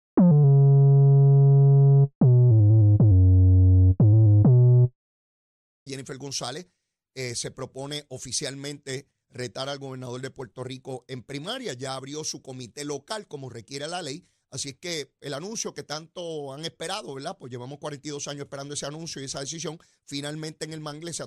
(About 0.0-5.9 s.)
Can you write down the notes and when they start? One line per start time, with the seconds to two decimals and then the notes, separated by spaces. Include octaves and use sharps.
0.17 F3
0.31 D3
0.44 C#3
2.21 B2
2.51 A2
2.60 G#2
2.70 A2
2.81 G#2
3.00 G#2
3.11 F#2
4.00 G#2
4.13 A2
4.26 G#2
4.45 B2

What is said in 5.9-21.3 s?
Jennifer González eh, se propone oficialmente retar al gobernador de Puerto Rico en primaria. Ya abrió su comité local como requiere la ley. Así es que el anuncio que tanto han esperado, ¿verdad? Pues llevamos 42 años esperando ese anuncio y esa decisión. Finalmente en el Mangle se ha